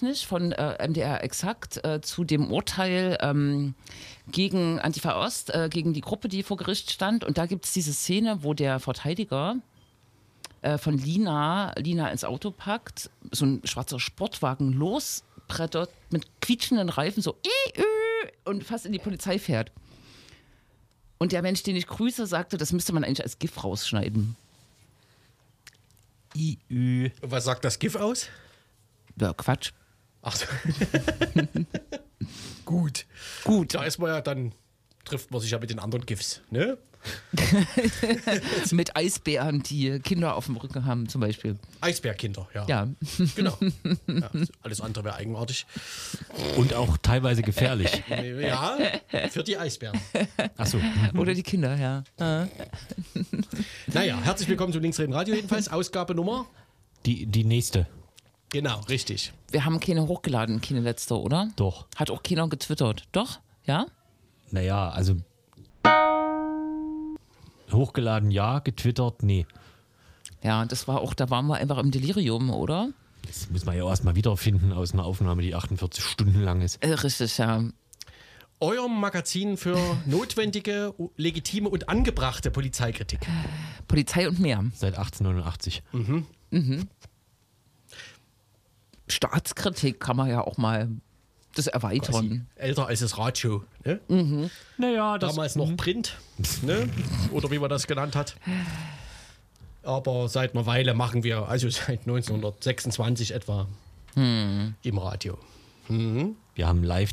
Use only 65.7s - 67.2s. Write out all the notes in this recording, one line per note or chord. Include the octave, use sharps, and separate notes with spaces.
D#4 F#5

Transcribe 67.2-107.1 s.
hochgeladen ja, getwittert nee. Ja, das war auch, da waren wir einfach im Delirium, oder? Das muss man ja erstmal wiederfinden aus einer Aufnahme, die 48 Stunden lang ist. Äh, richtig, ja. Euer Magazin für notwendige, legitime und angebrachte Polizeikritik. Polizei und mehr. Seit 1889. Staatskritik kann man ja auch mal das erweitern. Älter als das Radio. Ne? Naja, das Damals noch Print, ne? oder wie man das genannt hat. Aber seit einer Weile machen wir, also seit 1926 etwa, im Radio. Wir haben live